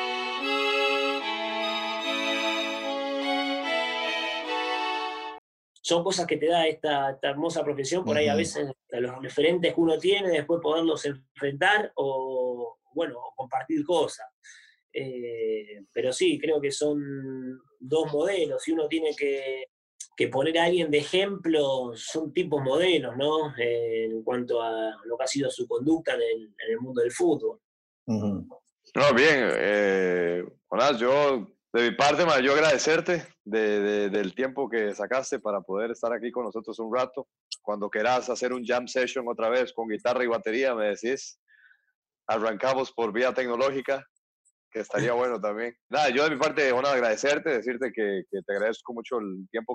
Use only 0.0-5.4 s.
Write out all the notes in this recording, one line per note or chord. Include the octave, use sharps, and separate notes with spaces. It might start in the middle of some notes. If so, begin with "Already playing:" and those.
Already playing: B3 F#4 A4
C#4 G#4 E6
A3 E4 G#4
D#6
A3 C#4 E4 A4 D#6
C#4 G#4
F#5
B3 E4 A4 E5
D#5
D#4 F#4 A4 B4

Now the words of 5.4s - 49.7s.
son cosas que te da esta, hermosa profesión, por ahí a veces los referentes que uno tiene, después poderlos enfrentar o, bueno, compartir cosas. Eh, pero sí, creo que son dos modelos. Si uno tiene que, poner a alguien de ejemplo, son tipos modelos, ¿no? Eh, en cuanto a lo que ha sido su conducta en el, mundo del fútbol. No, bien. Eh, yo de mi parte, yo agradecerte de, del tiempo que sacaste para poder estar aquí con nosotros un rato. Cuando quieras hacer un jam session otra vez con guitarra y batería, me decís. Arrancamos por vía tecnológica, que estaría bueno también. Nada, yo de mi parte, bueno, agradecerte, decirte que, que, te agradezco mucho el tiempo